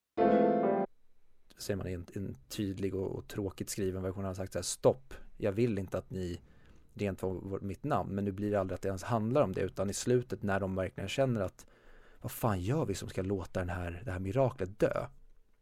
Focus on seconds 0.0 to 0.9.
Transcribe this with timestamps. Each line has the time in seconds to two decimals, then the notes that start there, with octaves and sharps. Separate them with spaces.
0.17 E3 G#3 A3 C4 F4
0.41 A3
0.63 G3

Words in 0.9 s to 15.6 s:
säger man i en, en tydlig och, och, tråkigt skriven version. Har sagt så här stopp, jag vill inte att ni rent av mitt namn, men nu blir det aldrig att det ens handlar om det, utan i slutet när de verkligen känner att vad fan gör vi som ska låta den här, det här miraklet dö?